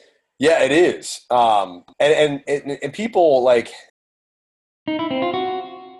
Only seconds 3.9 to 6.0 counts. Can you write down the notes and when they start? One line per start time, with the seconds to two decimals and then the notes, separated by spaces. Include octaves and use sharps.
4.88 D#4
4.99 E4
5.11 C4
5.22 F4
5.34 F#4